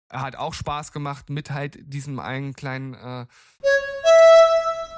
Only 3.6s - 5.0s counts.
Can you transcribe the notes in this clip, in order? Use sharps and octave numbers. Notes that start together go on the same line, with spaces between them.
C#5
E5